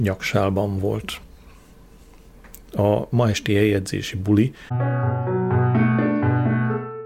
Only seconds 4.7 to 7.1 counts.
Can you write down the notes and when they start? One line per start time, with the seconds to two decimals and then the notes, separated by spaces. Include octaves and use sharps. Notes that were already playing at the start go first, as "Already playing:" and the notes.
Already playing: B2
4.80 C#4
5.03 B2
5.27 F#3
5.50 B2
5.75 A3
5.98 D4
6.22 B2
6.46 A3
6.70 A4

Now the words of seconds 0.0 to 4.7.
nyaksálban volt a ma esti eljegyzési buli